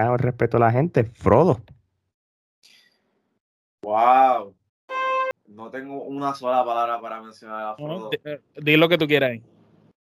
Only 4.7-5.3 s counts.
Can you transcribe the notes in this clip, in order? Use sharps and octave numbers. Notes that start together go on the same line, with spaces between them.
C5